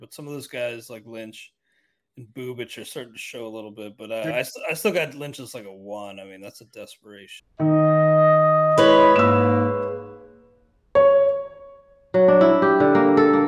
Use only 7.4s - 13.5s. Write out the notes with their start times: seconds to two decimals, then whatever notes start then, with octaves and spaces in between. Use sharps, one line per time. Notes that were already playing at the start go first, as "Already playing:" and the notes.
7.60 D#3 D#5
8.78 G#3 E4 B4 C#5 B5
9.16 G#2 A#3 E6 E7
10.95 C#5
12.14 F#3
12.28 D4
12.41 E4
12.62 G4
12.80 D3
12.95 A#3
13.17 A4
13.33 A#3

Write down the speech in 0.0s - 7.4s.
but some of those guys like Lynch and Bubic are starting to show a little bit, but uh, I, I still got Lynch as like a one. I mean, that's a desperation.